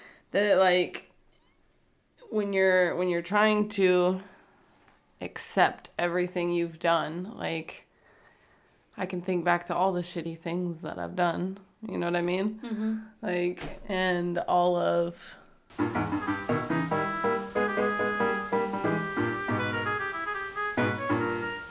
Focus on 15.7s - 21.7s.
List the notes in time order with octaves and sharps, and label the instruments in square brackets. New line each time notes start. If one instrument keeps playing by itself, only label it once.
[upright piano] G2 A#2
E2 G#2
G2
[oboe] G#4
[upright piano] G2 [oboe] G4
[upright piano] B2 D#3 [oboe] E4
[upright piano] C#3 E3 [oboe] D#4
[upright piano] D#3 G3 [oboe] E4
[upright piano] G3 A#3
[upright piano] G#3 B3 [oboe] G#4
[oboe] G4
[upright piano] G#3 B3
[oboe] G#4
[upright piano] G#3 B3
G3 A#3
G3 A#3
G3
[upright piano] E3 G#3 [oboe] G4
[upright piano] G2 A#2
G#2 B2
[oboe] B4
A#4
G#4
G4
E4
G#4
G4
G#4
[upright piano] G#2 B2 [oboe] B4
[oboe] C#5
[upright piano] G2 A#2
[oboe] A#4
A#4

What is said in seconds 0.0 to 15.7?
that like when you're when you're trying to accept everything you've done, like I can think back to all the shitty things that I've done. You know what I mean? Mm-hmm. Like and all of